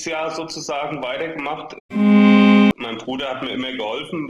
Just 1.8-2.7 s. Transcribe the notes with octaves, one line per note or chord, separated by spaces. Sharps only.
G#3 C4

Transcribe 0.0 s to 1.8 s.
ja sozusagen weitergemacht.